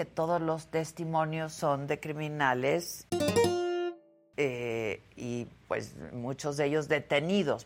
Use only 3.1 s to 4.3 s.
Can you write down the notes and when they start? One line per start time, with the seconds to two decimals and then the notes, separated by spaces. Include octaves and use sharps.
3.12 F4
3.20 D4
3.28 G#3
3.36 A#4
3.44 F4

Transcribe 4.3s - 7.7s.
eh, y pues muchos de ellos detenidos